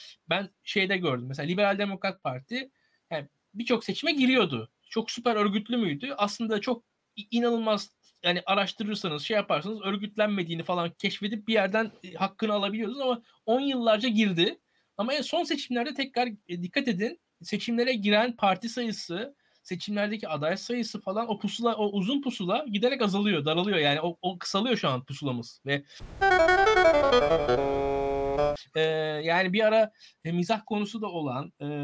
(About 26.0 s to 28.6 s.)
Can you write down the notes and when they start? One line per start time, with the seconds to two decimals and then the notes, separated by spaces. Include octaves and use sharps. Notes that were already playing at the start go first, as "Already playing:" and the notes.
26.22 G4
26.31 F#4
26.39 E4
26.48 F#4
26.57 G4
26.66 A4
26.76 F#4
26.84 E4
26.93 D4
27.03 C#4
27.12 B3
27.21 D3
27.30 E3
27.38 D3
27.48 B2
27.57 C#3
28.38 D3